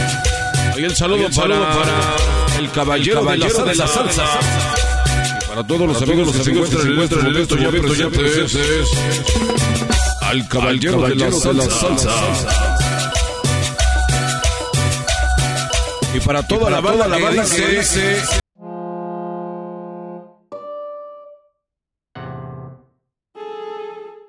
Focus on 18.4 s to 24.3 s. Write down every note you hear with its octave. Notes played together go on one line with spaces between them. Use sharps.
F3 G#3
D5
A1 E2 C3 F#5
G#4 A4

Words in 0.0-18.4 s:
Ahí el saludo para el caballero de la salsa. Para todos los amigos que se encuentran en este momento ya presentes. Al caballero de la salsa. Y para toda la banda, la banda que dice,